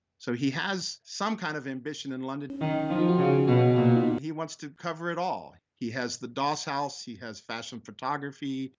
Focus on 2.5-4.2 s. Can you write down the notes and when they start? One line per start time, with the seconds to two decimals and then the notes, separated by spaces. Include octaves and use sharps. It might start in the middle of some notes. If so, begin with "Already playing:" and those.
Already playing: C#4
2.61 D#3 D#4
2.90 F3 D#4
3.00 F4
3.09 F#4
3.19 C#3
3.47 B2 F#4
3.76 A#2 F#4
3.86 F4
3.96 D#4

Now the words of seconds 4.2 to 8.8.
He wants to cover it all. He has the Doss house. He has fashion photography.